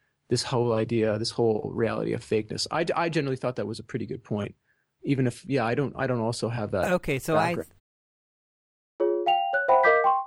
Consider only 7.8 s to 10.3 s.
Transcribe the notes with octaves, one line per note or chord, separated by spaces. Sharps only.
F4 G#4 C#5
F5 G5 F7
C#5 F#6
C5 E5 F#5 G5 B5
A#4 D#5 F5 D6 G6 B6
G5 C6 C#6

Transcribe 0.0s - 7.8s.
this whole idea, this whole reality of fakeness. I, I generally thought that was a pretty good point even if yeah, I don't I don't also have that. Okay, so background.